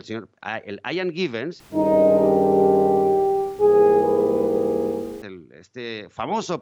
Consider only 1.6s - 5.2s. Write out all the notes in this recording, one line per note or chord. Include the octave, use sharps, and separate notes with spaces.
G2 D#3 G#3 C#4 D#4
G4
G#2 E3 G3 A#3 G#4
B4
G#4